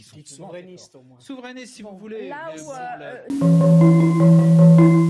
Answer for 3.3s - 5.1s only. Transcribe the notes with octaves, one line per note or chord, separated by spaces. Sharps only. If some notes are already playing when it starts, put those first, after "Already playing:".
Already playing: C#4
E3
E3
E4
E4
E3
E3
E3
E4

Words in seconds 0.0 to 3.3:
sont souverainistes au moins. Souverainistes, si vous voulez. Là où